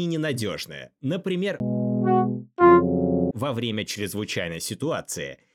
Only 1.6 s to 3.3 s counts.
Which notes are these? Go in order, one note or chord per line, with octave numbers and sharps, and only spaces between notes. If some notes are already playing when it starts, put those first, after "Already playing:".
Already playing: B2 G#3
F#4
F2 C#3 F#3 F4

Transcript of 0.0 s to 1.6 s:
ненадежны? Например,